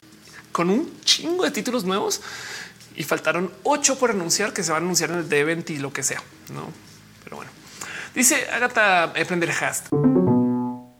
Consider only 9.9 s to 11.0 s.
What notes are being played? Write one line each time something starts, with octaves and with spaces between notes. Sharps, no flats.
D3
C4
F#3
B2